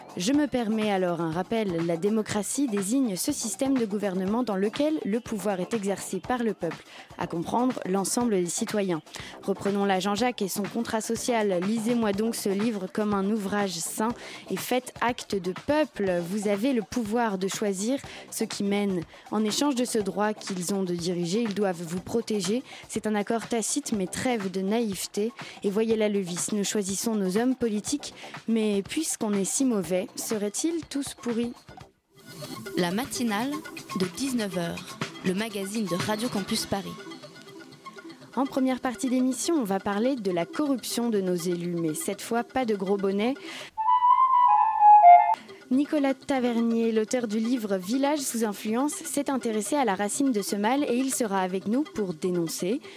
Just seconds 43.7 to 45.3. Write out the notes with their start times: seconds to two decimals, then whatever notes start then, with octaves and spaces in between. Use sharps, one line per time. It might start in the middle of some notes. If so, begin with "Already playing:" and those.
43.78 A5
43.87 B5
44.10 C6
44.33 B5
44.47 G#5
44.56 A5
44.79 G#5
45.02 F5
45.18 A5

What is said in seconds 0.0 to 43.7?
Je me permets alors un rappel. La démocratie désigne ce système de gouvernement dans lequel le pouvoir est exercé par le peuple, à comprendre l'ensemble des citoyens. Reprenons là Jean-Jacques et son contrat social. Lisez-moi donc ce livre comme un ouvrage saint et faites acte de peuple. Vous avez le pouvoir de choisir ce qui mène. En échange de ce droit qu'ils ont de diriger, ils doivent vous protéger. C'est un accord tacite mais trêve de naïveté. Et voyez là le vice. Nous choisissons nos hommes politiques, mais puisqu'on est si mauvais, seraient-ils tous pourris? La matinale de 19h, le magazine de Radio Campus Paris. En première partie d'émission, on va parler de la corruption de nos élus, mais cette fois pas de gros bonnets.